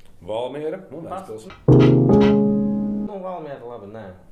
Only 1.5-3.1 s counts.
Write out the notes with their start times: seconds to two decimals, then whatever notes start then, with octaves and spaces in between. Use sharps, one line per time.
1.68 C3 D#3 A#3 F4 G#4
2.09 G#3 C#4 G#4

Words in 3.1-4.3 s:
nu, Valmiera, labi, nē.